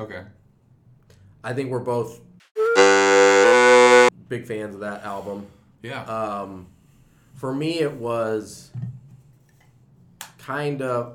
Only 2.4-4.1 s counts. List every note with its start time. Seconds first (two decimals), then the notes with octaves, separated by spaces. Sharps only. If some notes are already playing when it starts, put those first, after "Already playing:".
2.57 A4
2.66 A#4
2.76 G2 B4
3.45 A#2
3.52 B2
3.90 B4